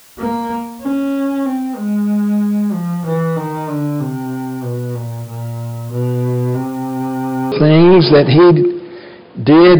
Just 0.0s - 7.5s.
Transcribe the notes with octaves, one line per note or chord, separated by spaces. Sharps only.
A#3
C#4
C4
G#3
F3
E3
D#3
D3
C3
B2
A#2
A#2
B2
C3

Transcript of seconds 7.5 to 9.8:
things that he did